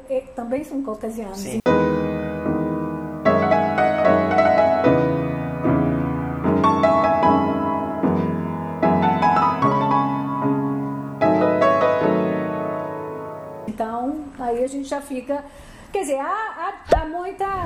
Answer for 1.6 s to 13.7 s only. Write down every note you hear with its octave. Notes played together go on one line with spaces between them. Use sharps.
E2 D#3 G#3 B4 D#5
E2 D#3 G#3
F#2 D#3 G#3 D#4 C#5 E5
F#5
E5 G#5
D#5 F#5
D#5
F#2 D#3 G#3 D#4 C#5 E5
F#5
E5
D#5 F#5
E5 G#5
E2 C#3 E3 B3 D#4 B4 D#5
E2 C#3 E3 B3 D#4
F#2 D#3 G#3 C#4
A5 C#6
E5 G#5
E5 G#5
F#2 D#3 G#3 C#4 G#5 B5
F#2 E3 G#3 B3
F#2 E3 G#3 B3 E5 G#5
F#5 A5
G#5 B5
E6
B5 D#6
C#3 G#3 C#4 C#6
B5
A5
G#5 B5
C#3 G#3 C#4
G#2 D#3 F#3 A3 D#4 E5 G#5
B4 D#5
C#5 E5
B4 D#5
D#3 F#3 A3 D#4 A4